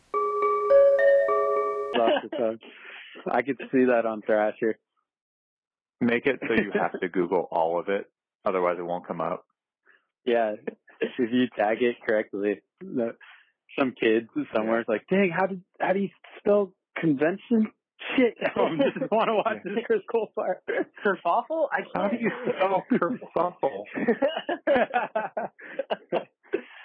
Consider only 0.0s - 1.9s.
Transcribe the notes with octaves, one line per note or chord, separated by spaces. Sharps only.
G#4
G#4
C#5
E5
G#4
G#4